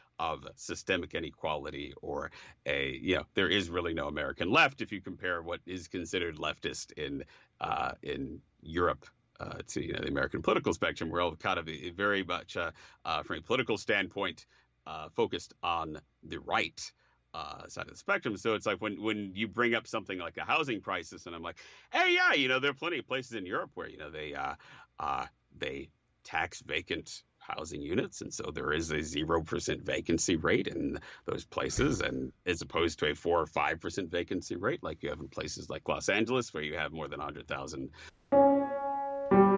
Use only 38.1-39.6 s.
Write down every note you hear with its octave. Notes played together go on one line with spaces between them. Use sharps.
C#4
G3